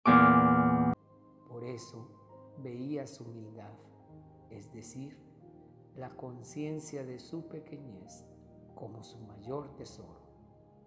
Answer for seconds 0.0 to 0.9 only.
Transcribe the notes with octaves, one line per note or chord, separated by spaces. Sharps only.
E2 A#2 D6